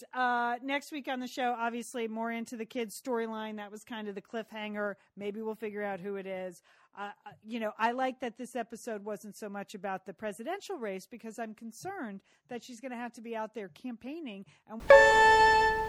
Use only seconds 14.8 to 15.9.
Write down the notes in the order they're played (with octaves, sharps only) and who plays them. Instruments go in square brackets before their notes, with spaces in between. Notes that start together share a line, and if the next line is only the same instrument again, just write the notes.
[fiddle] A4 A5 [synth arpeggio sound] C#5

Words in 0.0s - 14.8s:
Uh, next week on the show, obviously, more into the kids' storyline. That was kind of the cliffhanger. Maybe we'll figure out who it is. Uh, uh, you know, I like that this episode wasn't so much about the presidential race because I'm concerned that she's going to have to be out there campaigning and